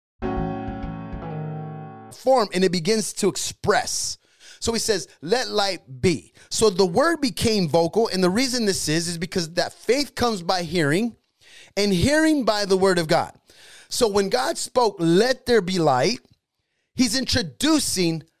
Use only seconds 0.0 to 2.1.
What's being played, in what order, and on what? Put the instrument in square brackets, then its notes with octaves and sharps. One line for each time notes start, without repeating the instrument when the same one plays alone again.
[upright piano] A2 F#3 C#4 F#4 [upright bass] D#3
[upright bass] E3
E3
E3
D#3
E3
D#3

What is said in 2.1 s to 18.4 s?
form and it begins to express. So he says, let light be. So the word became vocal. And the reason this is, is because that faith comes by hearing and hearing by the word of God. So when God spoke, let there be light, he's introducing